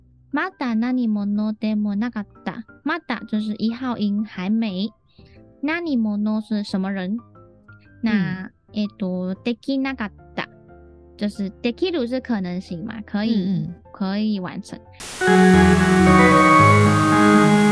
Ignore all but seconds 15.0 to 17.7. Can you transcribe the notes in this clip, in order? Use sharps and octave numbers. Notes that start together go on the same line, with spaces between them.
F#4
F#3 G#4
E2 G#4
F#3
D#3 C#5
B4
D#3 C#5
G#2
D#3
G#3
G#3